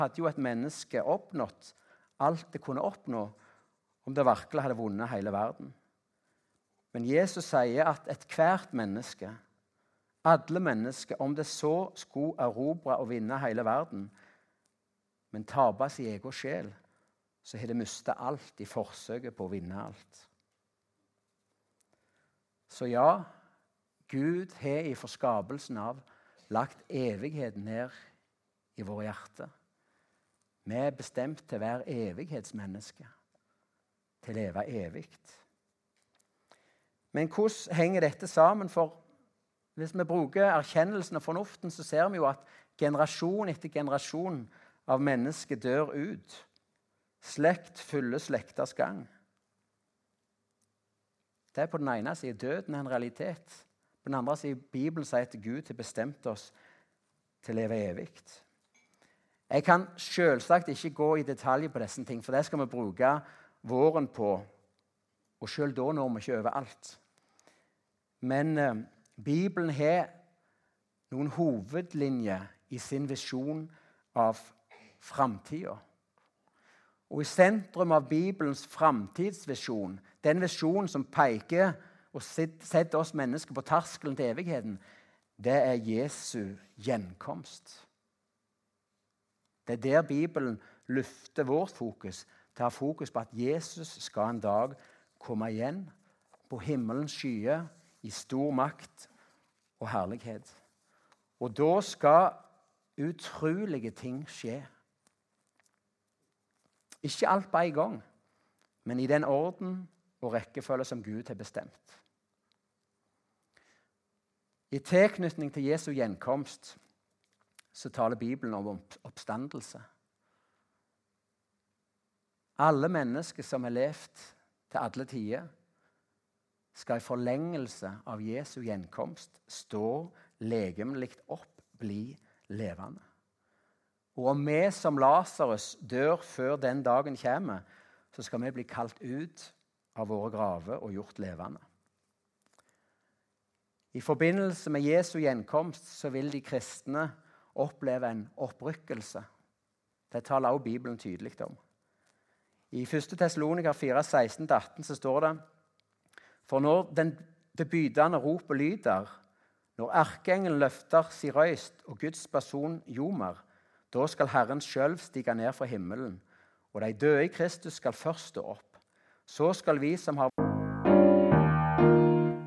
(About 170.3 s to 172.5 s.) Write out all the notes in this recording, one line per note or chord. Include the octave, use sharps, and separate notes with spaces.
G#1
G2 G3 C#4 F4
D#2
D#3 A#3 F4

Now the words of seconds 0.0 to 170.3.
hadde jo et menneske oppnådd alt det kunne oppnå om det virkelig hadde vunnet hele verden. Men Jesus sier at ethvert menneske, alle mennesker, om det så skulle erobre og vinne hele verden, men tape sin egen sjel, så har det mista alt i forsøket på å vinne alt. Så ja, Gud har i forskapelsen av lagt evigheten ned i våre hjerter. Vi er bestemt til å være evighetsmennesker, til å leve evig. Men hvordan henger dette sammen? For hvis vi bruker erkjennelsen og fornuften, så ser vi jo at generasjon etter generasjon av mennesker dør ut. Slekt følger slekters gang. Det er på den ene siden døden er en realitet. På den andre siden Bibelen sier at Gud har bestemt oss til å leve evig. Jeg kan selvsagt ikke gå i detalj på disse ting, for det skal vi bruke våren på. Og sjøl da når vi ikke overalt. Men eh, Bibelen har noen hovedlinjer i sin visjon av framtida. Og i sentrum av Bibelens framtidsvisjon, den visjonen som peker og setter oss mennesker på terskelen til evigheten, det er Jesu gjenkomst. Det er der Bibelen løfter vårt fokus, til å ha fokus på at Jesus skal en dag komme igjen på himmelens skyer i stor makt og herlighet. Og da skal utrolige ting skje. Ikke alt på en gang, men i den orden og rekkefølge som Gud har bestemt. I tilknytning til Jesu gjenkomst så taler Bibelen om oppstandelse. Alle mennesker som har levd til alle tider, skal i forlengelse av Jesu gjenkomst stå legemlig opp, bli levende. Og om vi som Lasarus dør før den dagen kommer, så skal vi bli kalt ut av våre graver og gjort levende. I forbindelse med Jesu gjenkomst så vil de kristne oppleve en opprykkelse. Det taler også Bibelen tydelig om. I 1. Tessalonika 4, 16-18 så står det For når den, det bydende ropet lyder, når erkeengelen løfter si røyst og Guds person ljomer, da skal Herren sjøl stige ned fra himmelen, og de døde i Kristus skal først stå opp. Så skal vi som har